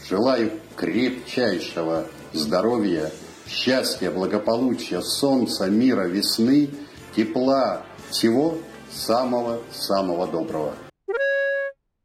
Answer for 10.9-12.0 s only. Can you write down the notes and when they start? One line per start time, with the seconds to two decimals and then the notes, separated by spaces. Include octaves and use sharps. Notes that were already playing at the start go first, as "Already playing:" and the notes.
11.08 G4
11.13 A#4
11.18 C#5